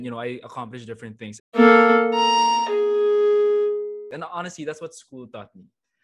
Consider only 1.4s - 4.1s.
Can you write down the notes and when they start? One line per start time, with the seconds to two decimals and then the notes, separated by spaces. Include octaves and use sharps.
1.55 A#3 A4
2.14 A#5
2.70 G#4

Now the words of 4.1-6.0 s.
And honestly, that's what school taught me.